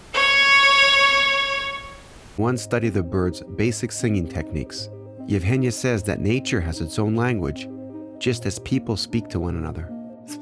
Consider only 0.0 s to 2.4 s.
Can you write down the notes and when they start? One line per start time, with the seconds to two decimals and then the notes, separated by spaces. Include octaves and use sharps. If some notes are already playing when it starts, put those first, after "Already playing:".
0.14 C#5 C#6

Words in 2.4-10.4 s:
one study the bird's basic singing techniques. Yevheniia says that nature has its own language, just as people speak to one another.